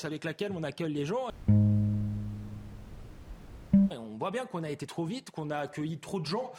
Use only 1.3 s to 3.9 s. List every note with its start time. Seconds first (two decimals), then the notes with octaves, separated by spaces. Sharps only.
1.48 G#2
3.73 G3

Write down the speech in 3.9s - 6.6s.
Et on voit bien qu'on a été trop vite, qu'on a accueilli trop de gens